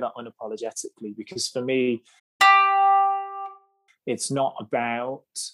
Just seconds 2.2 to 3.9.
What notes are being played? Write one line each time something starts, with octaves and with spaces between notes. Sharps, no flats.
G4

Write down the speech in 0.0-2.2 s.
that unapologetically because for me,